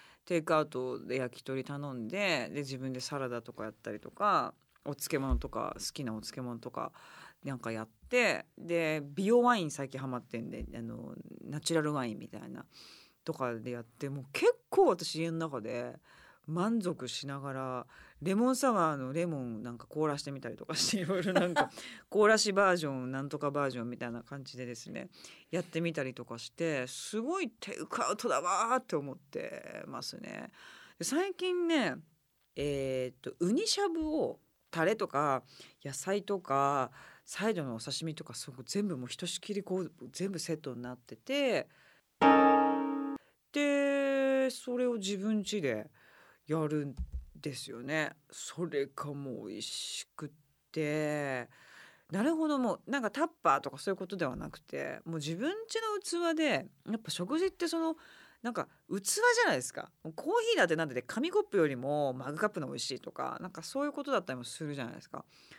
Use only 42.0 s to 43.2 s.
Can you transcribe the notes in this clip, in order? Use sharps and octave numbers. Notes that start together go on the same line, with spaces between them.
C#4 D#4 A4 A#4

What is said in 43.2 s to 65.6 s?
でそれを自分家でやるんですよね。それがもう美味しくて。なるほどもうなんかタッパーとかそういうことではなくてもう自分家の器でやっぱ食事ってそのなんか器じゃないですか。コーヒーだってなんで紙コップよりもマグカップの美味しいとかなんかそういうことだったりもするじゃないですか。